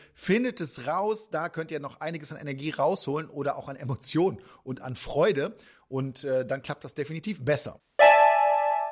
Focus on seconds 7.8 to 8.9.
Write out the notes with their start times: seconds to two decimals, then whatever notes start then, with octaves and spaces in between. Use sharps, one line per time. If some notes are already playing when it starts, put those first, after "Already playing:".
7.99 D5 E5 G#5 A5